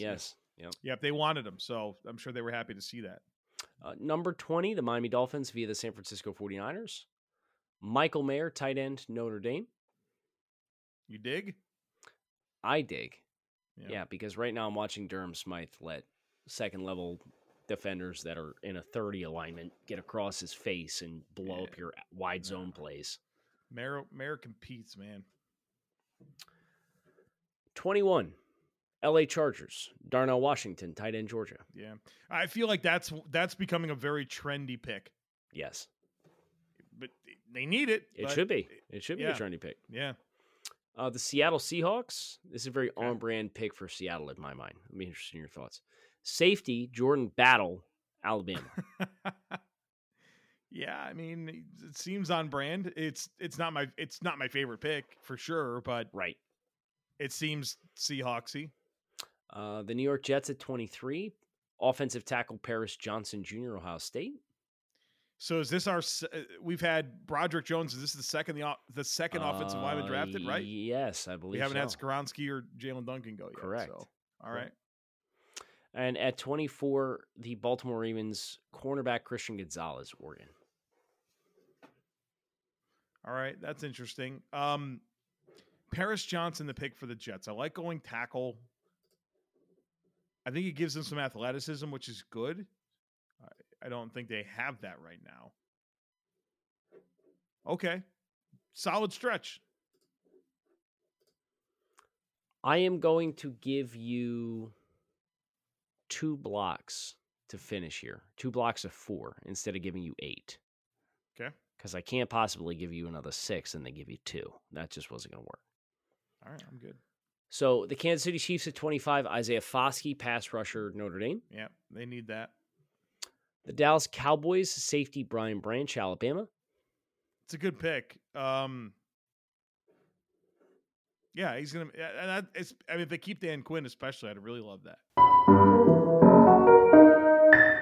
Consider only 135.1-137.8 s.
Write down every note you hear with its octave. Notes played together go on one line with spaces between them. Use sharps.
B5
G2
A#3
E3
F#1
F#4
A#4
D#4
A6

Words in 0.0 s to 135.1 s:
yes. Yep. Yep, they wanted him, so I'm sure they were happy to see that. Uh, number 20, the Miami Dolphins via the San Francisco 49ers. Michael Mayer, tight end, Notre Dame. You dig? I dig. Yeah. because right now I'm watching Durham Smythe let second level defenders that are in a 30 alignment get across his face and blow up your wide zone plays. Mayer Mayer competes, man. 21, LA Chargers, Darnell Washington, tight end, Georgia. Yeah, I feel like that's that's becoming a very trendy pick, Yes, but they need it. it should be. It should be yeah. a trendy pick. Yeah, Uh, the Seattle Seahawks. This is a very on brand pick for Seattle in my mind. Let me interested in your thoughts. Safety, Jordan Battle, Alabama. yeah. I mean, it seems on brand. It's it's not my it's not my favorite pick for sure, but right. it seems Seahawksy. Uh, the New York Jets at 23. Offensive tackle Paris Johnson Jr., Ohio State. So is this our? uh, We've had Broderick Jones. Is this the second the the second offensive lineman Uh, drafted? Right. Yes, I believe We haven't had so. Skoronski or Jalen Duncan go yet. Correct. So, all right. And at 24, the Baltimore Ravens cornerback Christian Gonzalez, Oregon. All right, that's interesting. Um, Paris Johnson, the pick for the Jets. I like going tackle. I think it gives them some athleticism, which is good. I, I don't think they have that right now. Okay, solid stretch. I am going to give you two blocks to finish here. Two blocks of four instead of giving you eight. Okay, Because I can't possibly give you another six and then give you two. That just wasn't going to work. all right, I'm good. So the Kansas City Chiefs at 25, Isaiah Foskey, pass rusher, Notre Dame. Yeah, they need that. The Dallas Cowboys, safety, Brian Branch, Alabama. It's a good pick. Um, yeah, he's gonna. And that, it's, I mean, if they keep Dan Quinn, especially, I'd really love that.